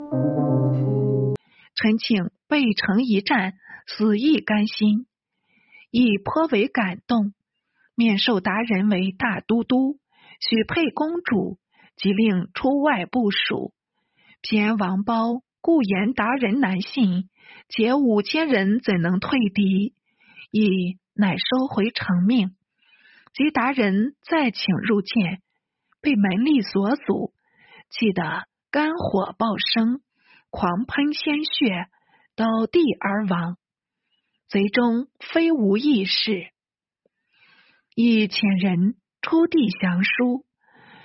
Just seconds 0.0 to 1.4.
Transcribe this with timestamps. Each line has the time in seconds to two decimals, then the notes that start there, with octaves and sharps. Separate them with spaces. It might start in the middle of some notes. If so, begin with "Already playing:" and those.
Already playing: D4
0.11 C3 D#4
0.18 C4
0.23 D3 D4
0.36 D3 C4
0.49 C3 D4
0.61 D4
0.74 D4
0.86 G#3
0.99 G#3
1.12 G3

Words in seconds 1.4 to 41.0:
臣请背城一战，死亦甘心，亦颇为感动。免受达人为大都督，许配公主，即令出外部署。偏王褒故言达人难信，且五千人怎能退敌？亦乃收回成命。及达人再请入见，被门吏所阻，气得肝火爆生。狂喷鲜血，倒地而亡。贼中非无义士，以遣人出地降书，